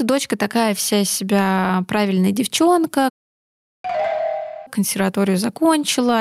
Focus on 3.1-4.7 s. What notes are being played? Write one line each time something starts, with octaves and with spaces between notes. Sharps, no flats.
F#5
F5
D#5
G5
E5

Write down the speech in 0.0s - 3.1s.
дочка такая вся себя правильная девчонка,